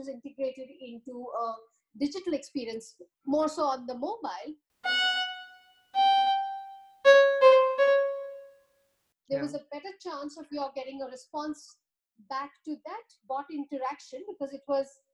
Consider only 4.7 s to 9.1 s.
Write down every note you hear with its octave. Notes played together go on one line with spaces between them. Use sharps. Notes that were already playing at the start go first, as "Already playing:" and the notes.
F#5
G5
C#5
C5
C#5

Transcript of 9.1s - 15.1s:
there yeah. was a better chance of your getting a response back to that bot interaction because it was